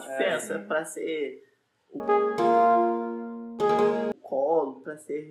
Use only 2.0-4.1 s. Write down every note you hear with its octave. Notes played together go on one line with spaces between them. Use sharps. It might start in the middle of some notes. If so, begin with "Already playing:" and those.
Already playing: G#3 A#3 C#4
G#4
A#3 F4
G#3 G#4
A#3
G#3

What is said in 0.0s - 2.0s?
gente, é. pensa, pra ser o